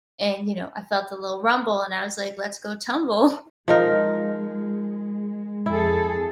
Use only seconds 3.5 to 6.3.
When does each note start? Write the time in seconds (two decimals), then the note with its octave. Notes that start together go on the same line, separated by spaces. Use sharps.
3.68 F3 G#3 D#4 A#4
5.66 F2 E4 G#4 A4